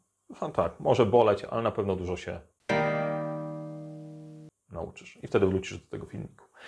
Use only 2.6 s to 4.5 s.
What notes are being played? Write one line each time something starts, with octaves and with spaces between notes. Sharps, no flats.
D#3 G3 A#3